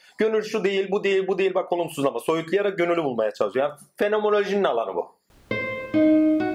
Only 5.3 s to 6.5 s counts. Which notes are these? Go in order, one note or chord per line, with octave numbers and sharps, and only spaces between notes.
C5
D#4
F#4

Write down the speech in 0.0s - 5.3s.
Gönül şu değil, bu değil, bu değil bak olumsuzlama. Soyutlayarak gönülü bulmaya çalışıyor. Yani fenomenolojinin alanı bu.